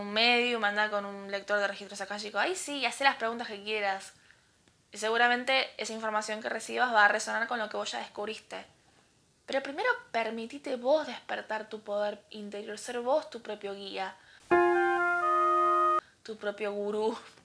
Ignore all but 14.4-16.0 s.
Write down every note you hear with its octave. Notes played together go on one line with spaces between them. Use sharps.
F4 G#5
G5
F5
D#5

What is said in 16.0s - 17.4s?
tu propio gurú,